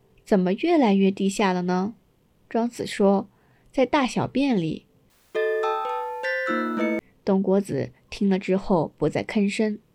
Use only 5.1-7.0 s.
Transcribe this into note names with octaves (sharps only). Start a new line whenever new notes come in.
F#4 A4 D#5 A6
G5 A5 D#6 E6
B4 A5
C5 G6 A6 B6
A#3 D#4 F4 E6 F#6
A3 E4 B4 D#5 C#7